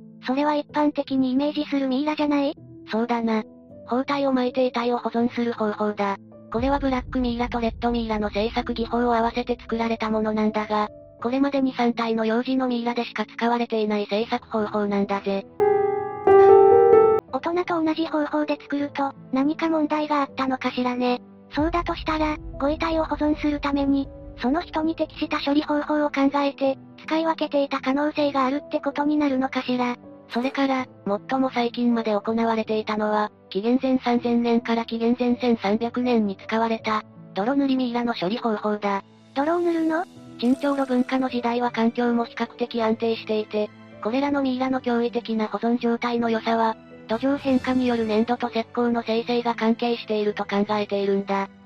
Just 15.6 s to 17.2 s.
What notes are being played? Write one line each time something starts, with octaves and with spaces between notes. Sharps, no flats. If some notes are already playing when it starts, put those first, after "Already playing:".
Already playing: G4 G#4
G4
A4
A#4
A4